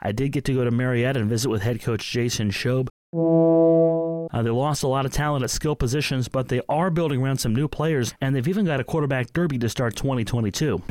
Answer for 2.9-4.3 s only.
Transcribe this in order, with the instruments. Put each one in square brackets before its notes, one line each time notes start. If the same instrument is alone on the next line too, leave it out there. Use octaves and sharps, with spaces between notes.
[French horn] E3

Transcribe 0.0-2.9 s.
I did get to go to Marietta and visit with head coach Jason Chobe.